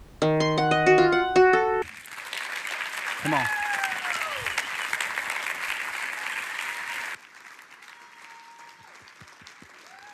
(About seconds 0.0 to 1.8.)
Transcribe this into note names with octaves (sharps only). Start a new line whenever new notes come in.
D#3
C6
F#5
D#5
F#4
F4
F#5
F#4
A4